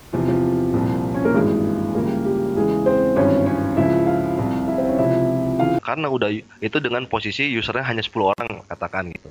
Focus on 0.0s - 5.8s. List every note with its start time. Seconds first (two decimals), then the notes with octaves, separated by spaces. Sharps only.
0.13 E2 C3 F3 F4
0.28 F3 F4
0.73 C2 A#2 F3
1.15 C#4 C#5
1.25 A#3 A#4
1.34 G#1 G2 E3 G#3 G#4
1.95 C#2 C#3 E3 A#3 A#4
2.05 G3 G4
2.25 G3 G4
2.56 E2 C#3 E3 G#3 G#4
2.86 C4 C5
3.16 G#1 G2 E3 C#4 C#5
3.46 C#4 C#5
3.77 C#2 C#3 F3 E4 E5
4.07 F4 F5
4.38 C2 C3 F3
4.68 E4 E5
4.78 C4 C5
4.89 C#4 C#5
4.98 C#2 C3 F3 E4 E5
5.59 C#3 E3 F4 F5